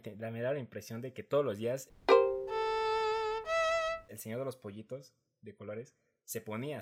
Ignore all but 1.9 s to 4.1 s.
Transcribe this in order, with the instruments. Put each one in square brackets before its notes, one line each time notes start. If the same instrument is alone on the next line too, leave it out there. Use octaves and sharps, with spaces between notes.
[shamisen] G4 A#4 C5
[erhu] A4
E5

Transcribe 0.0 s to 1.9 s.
la- me da la impresión de que todos los días